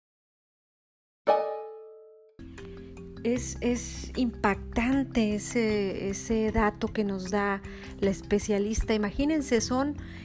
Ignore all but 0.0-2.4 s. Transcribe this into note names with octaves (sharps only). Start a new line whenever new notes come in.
A4 D5 D#5 G#5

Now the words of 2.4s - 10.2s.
Es, es impactante ese, ese dato que nos da la especialista. Imagínense, son,